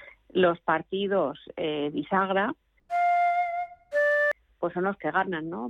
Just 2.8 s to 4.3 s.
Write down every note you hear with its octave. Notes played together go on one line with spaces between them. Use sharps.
F5
D5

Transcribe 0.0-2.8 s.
los partidos eh, bisagra